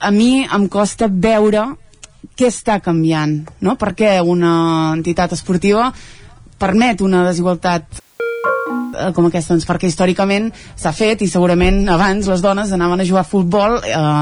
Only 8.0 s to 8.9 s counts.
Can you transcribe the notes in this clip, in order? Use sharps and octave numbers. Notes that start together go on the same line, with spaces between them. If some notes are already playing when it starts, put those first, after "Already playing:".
A#4
C5 D5 C6 C#6 F6
B3 D#4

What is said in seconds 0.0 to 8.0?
a mi em costa veure què està canviant no? perquè una entitat esportiva permet una desigualtat